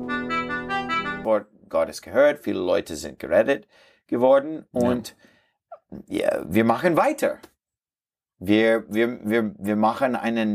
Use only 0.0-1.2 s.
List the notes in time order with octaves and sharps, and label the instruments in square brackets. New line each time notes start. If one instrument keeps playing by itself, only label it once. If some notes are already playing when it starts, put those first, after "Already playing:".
Already playing: [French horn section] E2 B2 B3
[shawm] D4
E4
D4
G4
[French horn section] E2 B2 G3 [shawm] E4
[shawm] D4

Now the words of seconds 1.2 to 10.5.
Wort Gottes gehört, viele Leute sind gerettet geworden und ja, wir machen weiter. Wir, wir, wir, wir machen einen